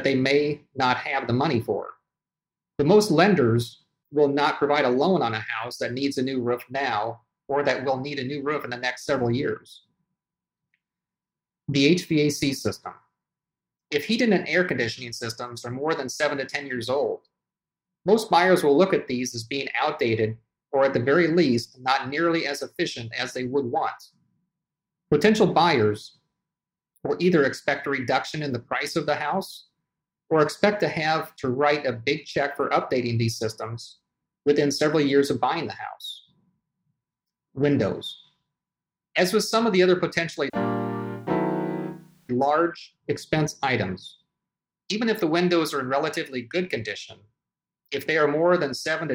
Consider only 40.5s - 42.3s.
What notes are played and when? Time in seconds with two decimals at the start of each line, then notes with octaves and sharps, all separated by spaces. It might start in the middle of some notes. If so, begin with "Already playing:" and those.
40.53 A#2 G3 A#3 D4
41.27 D#3 F#3 B3 E4 A4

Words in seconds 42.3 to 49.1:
large expense items, even if the windows are in relatively good condition, if they are more than 7 to